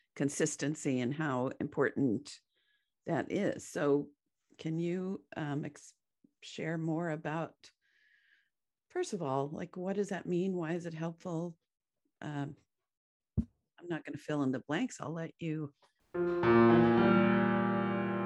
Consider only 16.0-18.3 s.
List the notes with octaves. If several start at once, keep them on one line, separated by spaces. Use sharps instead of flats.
F3
A#2
E3
G3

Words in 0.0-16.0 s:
consistency and how important that is. So, can you um, ex- share more about, first of all, like what does that mean? Why is it helpful? Um, I'm not going to fill in the blanks. I'll let you